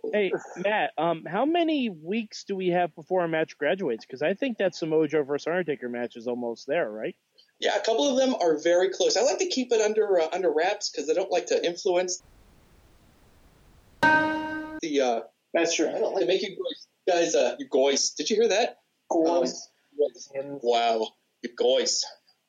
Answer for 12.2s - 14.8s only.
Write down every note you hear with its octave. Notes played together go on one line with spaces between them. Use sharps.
D#4